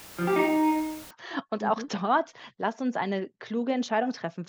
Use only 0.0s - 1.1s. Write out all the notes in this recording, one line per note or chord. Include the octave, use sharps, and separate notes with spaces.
F3
G4
D#4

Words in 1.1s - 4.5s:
und auch mhm. dort, lasst uns eine kluge Entscheidung treffen.